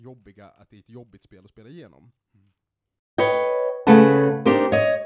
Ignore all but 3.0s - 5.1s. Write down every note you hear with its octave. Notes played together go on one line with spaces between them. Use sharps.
B4 C#5 D#5 G5
C#3 A3 G#4 B4 F#5 A5
D4 D#4 G4 A#4 C5
C#5 D#5